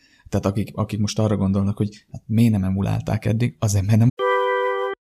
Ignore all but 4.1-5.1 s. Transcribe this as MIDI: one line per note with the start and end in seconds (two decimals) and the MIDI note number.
4.19 4.93 67
4.19 4.86 71